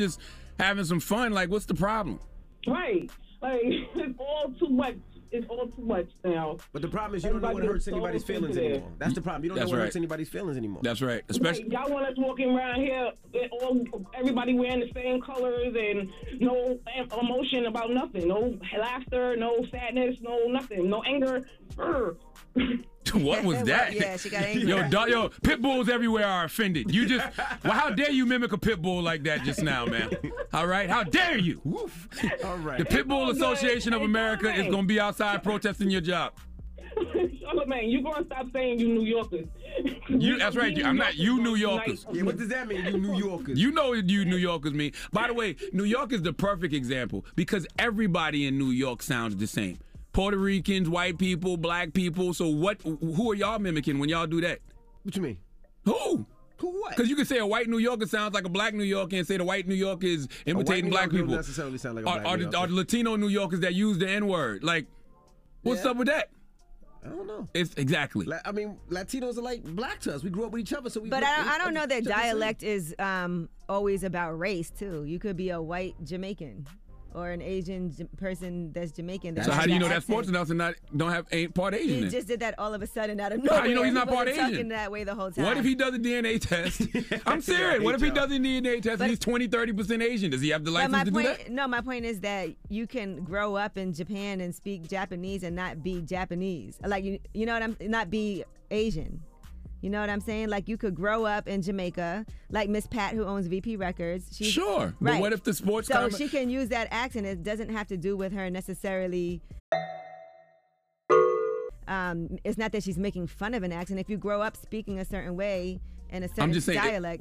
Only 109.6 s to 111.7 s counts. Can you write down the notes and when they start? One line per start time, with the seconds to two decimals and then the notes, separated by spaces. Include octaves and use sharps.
109.72 E5 F#5
111.10 F#4 A4 B4 C#6